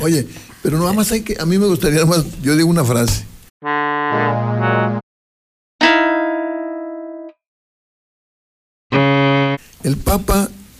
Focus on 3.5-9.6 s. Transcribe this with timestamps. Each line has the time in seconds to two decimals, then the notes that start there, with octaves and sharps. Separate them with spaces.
3.65 D3
4.09 A#2 G#3
4.57 F#3
5.81 D#4 E4 F5
8.91 C#3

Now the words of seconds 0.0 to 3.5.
Oye, pero nada más hay que, a mí me gustaría más, yo digo una frase.